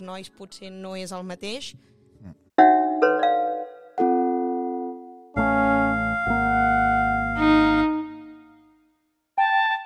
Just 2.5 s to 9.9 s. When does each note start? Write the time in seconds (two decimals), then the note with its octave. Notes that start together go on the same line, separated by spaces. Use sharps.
2.58 D4 D#4 F#4 C#5 E5 F#5
3.02 A4 B4 C#5 C6
3.19 D5 F5
3.98 C4 F4 A4 F#5
5.36 A1 A3 C#4 F5
6.26 G#1 A#3 F#5
7.38 D#4
9.38 G5 A5